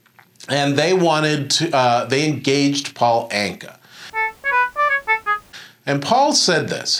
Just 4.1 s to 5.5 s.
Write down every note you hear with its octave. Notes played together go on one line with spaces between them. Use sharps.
A4
C#5
B4
D5
C#5
A4
G#4